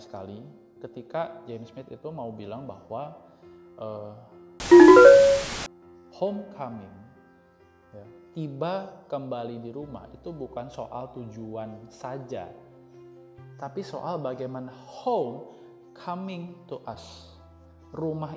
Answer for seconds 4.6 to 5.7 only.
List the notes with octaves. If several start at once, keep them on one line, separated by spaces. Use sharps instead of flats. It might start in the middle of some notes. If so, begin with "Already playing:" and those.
F4
D#4
F#4
B4
C#5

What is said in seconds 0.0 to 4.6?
sekali ketika James Smith itu mau bilang bahwa uh,